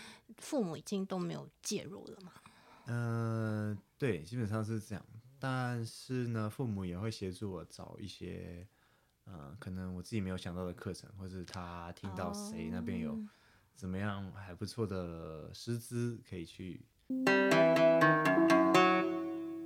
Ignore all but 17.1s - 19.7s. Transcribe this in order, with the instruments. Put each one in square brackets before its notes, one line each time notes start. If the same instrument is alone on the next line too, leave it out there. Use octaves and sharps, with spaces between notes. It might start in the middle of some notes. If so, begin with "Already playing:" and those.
Already playing: [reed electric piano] C4
[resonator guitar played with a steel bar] G3
E3
E3
D#3
F#2
[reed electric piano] E4
[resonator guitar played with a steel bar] F#2
F#3